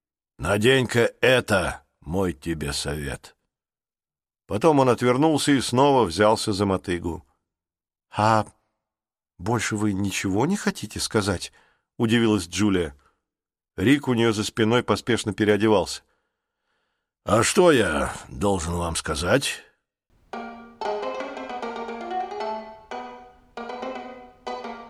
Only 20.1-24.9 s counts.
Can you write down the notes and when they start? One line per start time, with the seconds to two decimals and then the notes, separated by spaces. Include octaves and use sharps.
20.33 A#3 A#4
20.81 A4
20.85 G#3 G#4
21.02 C4 C5
21.14 C5
21.20 C#4 C#5
21.37 C4 C5
21.49 B3 B4
21.62 A#3 A#4
21.76 A#3 A#4
21.88 A#3 A#4
22.01 F4
22.11 F#4
22.20 G4
22.31 G#4
22.40 A3 A4
22.91 B3 B4
23.57 A#3 A#4
23.69 B3 B4
23.82 C4 C5
23.95 B3 B4
24.47 B3 B4
24.64 A#3 A#4